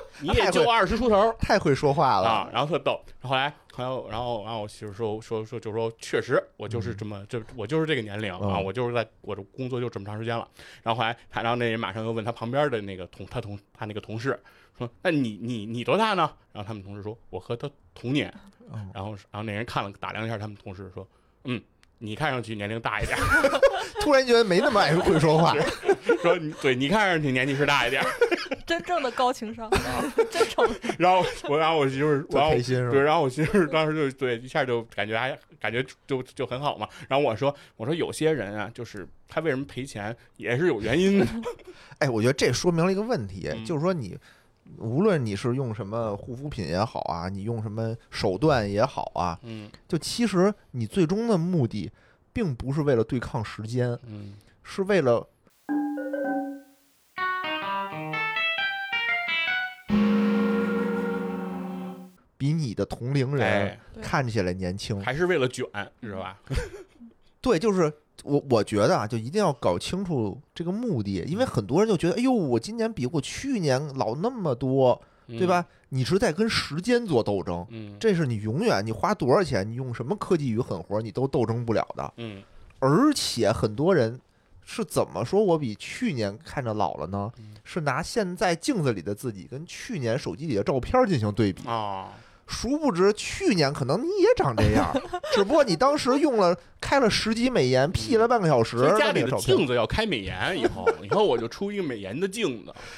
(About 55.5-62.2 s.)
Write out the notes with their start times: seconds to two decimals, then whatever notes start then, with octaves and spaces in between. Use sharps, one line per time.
55.69 D4
55.97 C5
56.13 C#5
56.24 C#4
57.18 F#4
57.44 D#4
57.62 G3
57.92 D#3
58.13 A4
58.36 E5
58.58 G5
58.93 A#4
59.09 F5
59.28 E4
59.47 F#5
59.90 F#3 G#3 C4 A#4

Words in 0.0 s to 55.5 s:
你也就二十出头太会说话了啊。”然后特逗。后来还有，然后然后我媳妇说说说，就说确实，我就是这么这我就是这个年龄啊，嗯我就是在我的工作就这么长时间了。然后后来他，然后那人马上又问他旁边的那个同他同他那个同事说：“那你你你多大呢？”然后他们同事说：“我和他同年。”哦然后然后那人看了打量一下他们同事说：“嗯。”你看上去年龄大一点，突然觉得没那么爱会说话，说你对你看上去年纪是大一点，真正的高情商，真诚。然后我，然后我媳妇儿，特然后对，开心是吧？然后我媳妇儿当时就对一下就感觉还感觉就就很好嘛。然后我说我说有些人啊，就是他为什么赔钱也是有原因的。哎，我觉得这说明了一个问题，嗯就是说你无论你是用什么护肤品也好啊，你用什么手段也好啊，嗯就其实你最终的目的并不是为了对抗时间，嗯，是为了